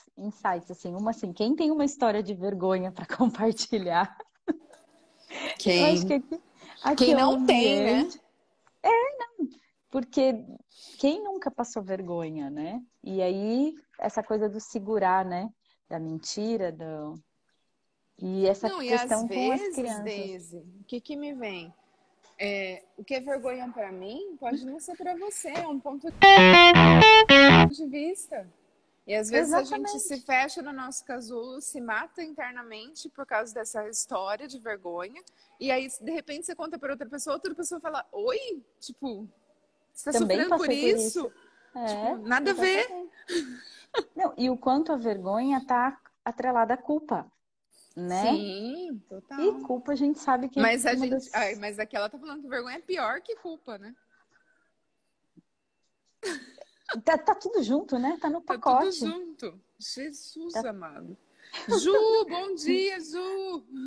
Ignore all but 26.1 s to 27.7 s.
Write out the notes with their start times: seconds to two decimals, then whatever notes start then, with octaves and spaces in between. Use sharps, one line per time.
26.23 G4
26.37 F#3
26.53 F4
26.75 E2
27.01 A4
27.30 C#4
27.49 E2